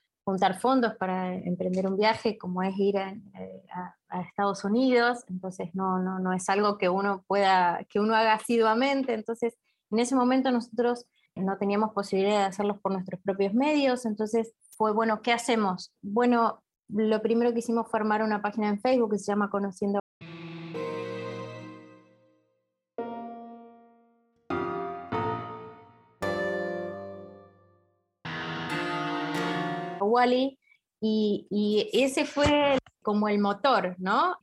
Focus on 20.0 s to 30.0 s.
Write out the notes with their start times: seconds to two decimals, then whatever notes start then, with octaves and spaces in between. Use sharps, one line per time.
20.22 E3 F3
20.74 A#2 F#3 D#4 A#4 C5 B6
22.98 A#3
24.50 F2 F4 G4 F5 D#6
25.12 A#1 A4 A#5 D#6
26.22 G2 F3 D5
28.25 E2 D#3
28.70 D#3 F3 D4 A5
29.34 F3 A#3 F#4 C#5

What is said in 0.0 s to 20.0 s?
juntar fondos para emprender un viaje, como es ir a, eh, Estados Unidos. Entonces, no, no, no es algo que uno pueda, que uno haga asiduamente. Entonces, en ese momento nosotros no teníamos posibilidad de hacerlos por nuestros propios medios. Entonces, fue, bueno, ¿qué hacemos? Bueno, lo primero que hicimos fue armar una página en Facebook que se llama Conociendo